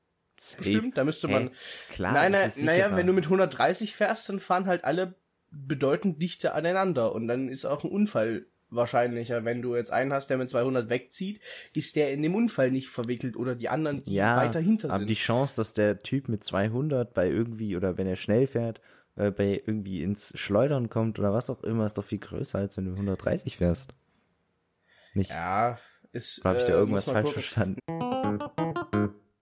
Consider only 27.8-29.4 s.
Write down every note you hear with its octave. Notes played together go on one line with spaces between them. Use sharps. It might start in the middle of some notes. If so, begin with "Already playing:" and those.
E3
B3
C4
G#2 C#4
D4
E3 D#4
F4
G#2 F4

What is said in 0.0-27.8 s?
Stimmt, da müsste man. Hey, klar, nein, ist naja, wenn du mit 130 fährst, dann fahren halt alle bedeutend dichter aneinander und dann ist auch ein Unfall wahrscheinlicher. Wenn du jetzt einen hast, der mit 200 wegzieht, ist der in dem Unfall nicht verwickelt oder die anderen, die ja, weiter hinter aber sind. die Chance, dass der Typ mit 200 bei irgendwie oder wenn er schnell fährt, äh, bei irgendwie ins Schleudern kommt oder was auch immer, ist doch viel größer, als wenn du 130 fährst. Nicht? ja, ist. Oder hab ich da irgendwas muss man falsch verstanden?